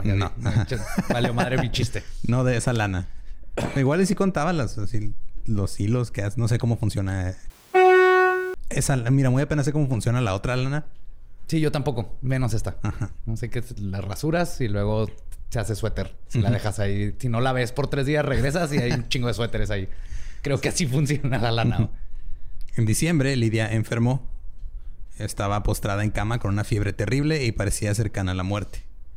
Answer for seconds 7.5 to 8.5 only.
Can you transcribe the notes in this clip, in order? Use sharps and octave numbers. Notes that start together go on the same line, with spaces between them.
F#4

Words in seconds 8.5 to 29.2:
esa. Mira, muy apenas sé cómo funciona la otra lana. Sí, yo tampoco. Menos esta. Ajá. No sé qué es. Las rasuras y luego se hace suéter. Si la dejas ahí. Si no la ves por tres días, regresas y hay un chingo de suéteres ahí. Creo que así funciona la lana. En diciembre, Lidia enfermó. Estaba postrada en cama con una fiebre terrible y parecía cercana a la muerte.